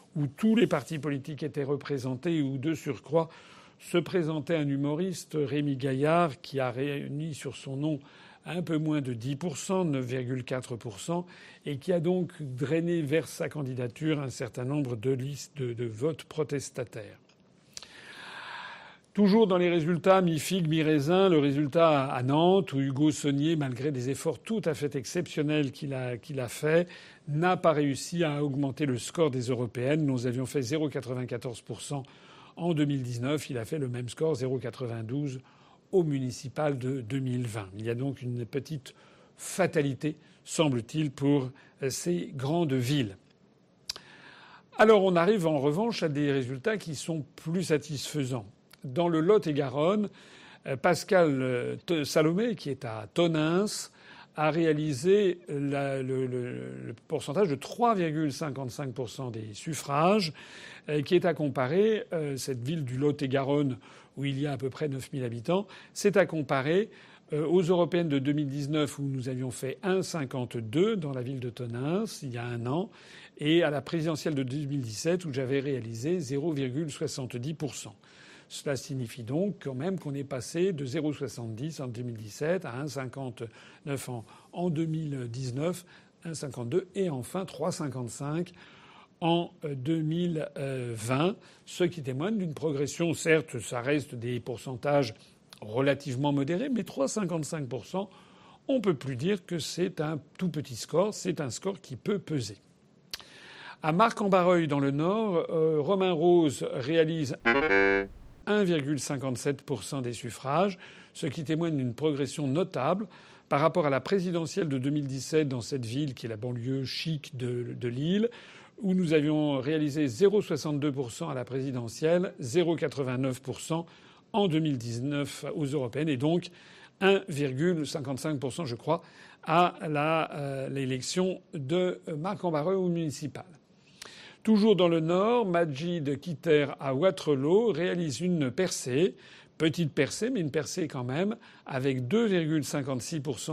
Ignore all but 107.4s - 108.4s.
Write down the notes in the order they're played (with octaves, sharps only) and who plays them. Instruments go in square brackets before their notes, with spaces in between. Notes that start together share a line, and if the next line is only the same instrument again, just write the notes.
[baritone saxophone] A#2
C#3
D#3
G2